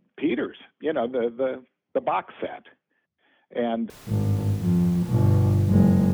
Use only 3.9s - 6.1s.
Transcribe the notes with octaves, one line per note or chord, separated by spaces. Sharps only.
G#1 G2
F2
G1 B2
F#1 G#3